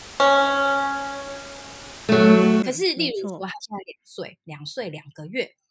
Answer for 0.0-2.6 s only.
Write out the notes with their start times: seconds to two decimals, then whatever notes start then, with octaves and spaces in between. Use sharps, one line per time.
0.20 C#4
2.09 F#3 A3